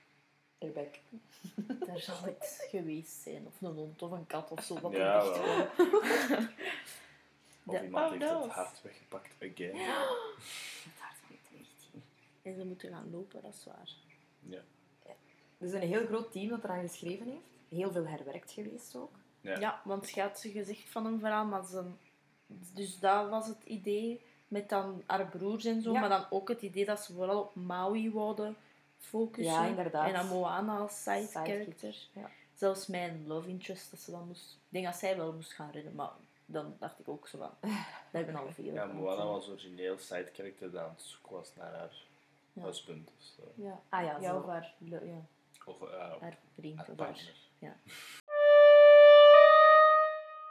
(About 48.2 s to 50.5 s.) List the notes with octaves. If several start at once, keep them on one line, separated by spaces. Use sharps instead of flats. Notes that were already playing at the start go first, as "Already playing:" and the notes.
D5
D#5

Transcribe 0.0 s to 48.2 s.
Airbag. daar zal iets geweest zijn. Of een hond of een kat of zo. Wat Ja, wel. Of De- iemand oh, heeft no. het hart weggepakt again. Het hart weet echt. En ze moeten gaan lopen, dat is waar. Ja. Het is een heel groot team dat eraan geschreven heeft. Heel veel herwerkt geweest ook. Ja. Ja, want je had ze gezegd van een verhaal, maar ze... Dus dat was het idee met dan haar broers en zo, Ja. maar dan ook het idee dat ze vooral op Maui wouden focussen. Ja, inderdaad. En dan Moana als side character. ja. Zelfs mijn love interest, dat ze dan moest... Ik denk dat zij wel moest gaan redden, maar dan dacht ik ook zo van... Dat hebben al veel. Ja, Moana was origineel side character dat aan het zoeken was naar haar Ja. husband. of zo. Ja, Ah ja, ja zo. of haar, ja, Of eh, haar vriend. haar partner. Ja.